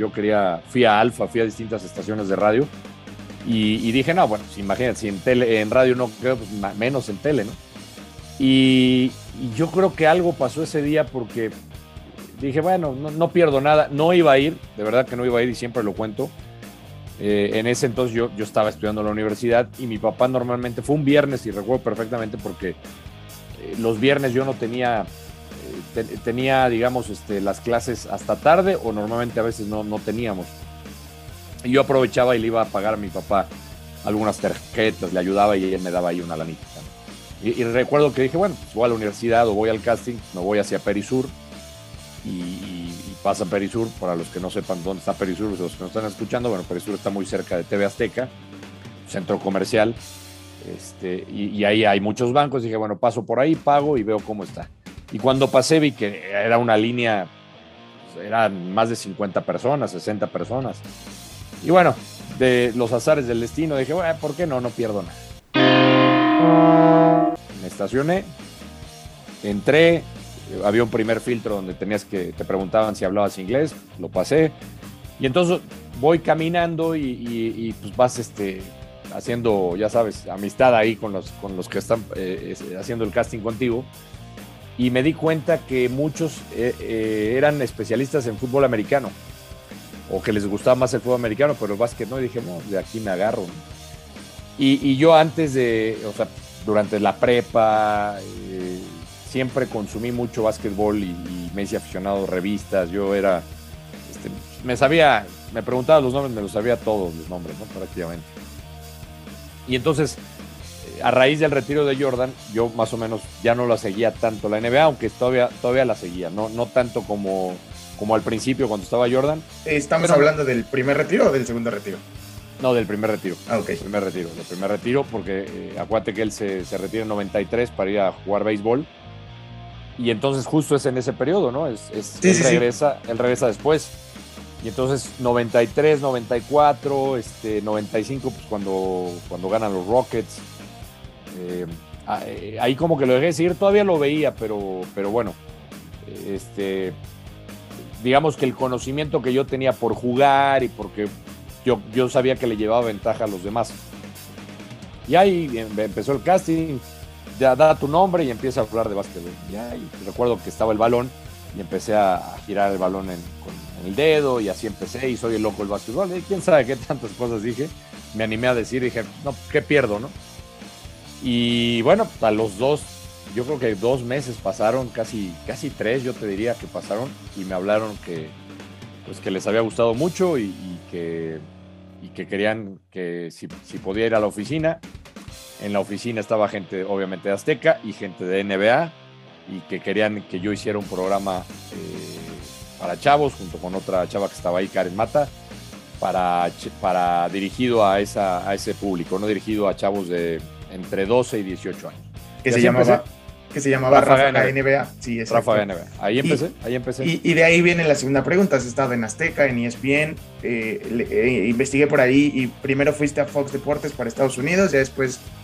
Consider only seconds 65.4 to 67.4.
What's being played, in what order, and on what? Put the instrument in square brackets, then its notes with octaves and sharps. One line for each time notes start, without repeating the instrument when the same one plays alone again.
[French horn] C3 [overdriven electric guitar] D#4 F4
[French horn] E3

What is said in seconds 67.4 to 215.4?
Me estacioné, entré, había un primer filtro donde tenías que, te preguntaban si hablabas inglés, lo pasé. Y entonces voy caminando y, pues vas este, haciendo, ya sabes, amistad ahí con los, con los que están eh, haciendo el casting contigo. Y me di cuenta que muchos eh, eh, eran especialistas en fútbol americano. o que les gustaba más el fútbol americano, pero el básquet no, y dije, no, de aquí me agarro. Y, yo antes de, o sea, durante la prepa, eh, siempre consumí mucho básquetbol y, me hice aficionado a revistas, yo era, este, me sabía, me preguntaba los nombres, me los sabía todos los nombres, ¿no? Prácticamente. Y entonces, a raíz del retiro de Jordan, yo más o menos ya no la seguía tanto la NBA, aunque todavía, todavía la seguía, no, no tanto como, como al principio cuando estaba Jordan. ¿Estamos hablando del primer retiro o del segundo retiro? No, del primer retiro. Ah, ok. primer retiro, del primer retiro, porque eh, acuérdate que él se, se, retira en 93 para ir a jugar béisbol. Y entonces justo es en ese periodo, ¿no? Es, es él, regresa, él regresa después. Y entonces 93, 94, este, 95, pues cuando, cuando ganan los Rockets. Eh, eh, ahí como que lo dejé decir, todavía lo veía, pero, pero bueno, este, digamos que el conocimiento que yo tenía por jugar y porque yo, yo sabía que le llevaba ventaja a los demás. Y ahí em, empezó el casting, ya da tu nombre y empieza a hablar de básquetbol. Y recuerdo que estaba el balón y empecé a girar el balón en, con, el dedo y así empecé y soy el loco del básquetbol. Y quién sabe qué tantas cosas dije. Me animé a decir, dije, no, ¿qué pierdo, no? Y bueno, a los dos, yo creo que dos meses pasaron, casi, casi tres, yo te diría que pasaron, y me hablaron que, pues que les había gustado mucho y, que, y que querían que si, si, podía ir a la oficina. En la oficina estaba gente, obviamente, de Azteca y gente de NBA, y que querían que yo hiciera un programa eh, para chavos, junto con otra chava que estaba ahí, Karen Mata, para, para dirigido a, esa, a ese público, no dirigido a chavos de entre 12 y 18 años. Que se llamaba, que se llamaba Rafa, NBA. Sí, Rafa NBA. Ahí empecé, y, ahí empecé. Y, de ahí viene la segunda pregunta. Has estado en Azteca, en ESPN, eh, eh, investigué por ahí y primero fuiste a Fox Deportes para Estados Unidos, ya después